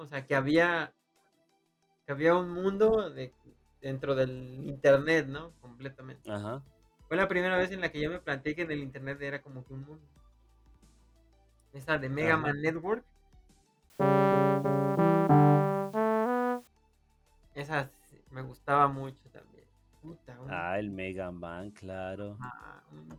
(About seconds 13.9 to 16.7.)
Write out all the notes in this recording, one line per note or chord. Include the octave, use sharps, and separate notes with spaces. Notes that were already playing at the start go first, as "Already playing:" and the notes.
C#3 G3
C#3
C#3 G3
E3 G3
D3 G3
A3
B3